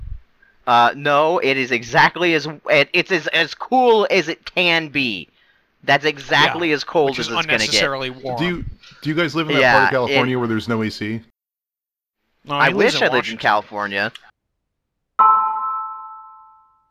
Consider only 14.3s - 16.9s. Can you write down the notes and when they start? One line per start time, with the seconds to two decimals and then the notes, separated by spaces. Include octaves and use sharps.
15.19 A5 C6 E6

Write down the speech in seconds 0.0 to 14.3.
Uh, no, it is exactly as it, it's as, as cool as it can be. That's exactly as cold Which as is it's gonna get. unnecessarily warm. do you do you guys live in that part of California where there's no AC? No, I wish I lived in California.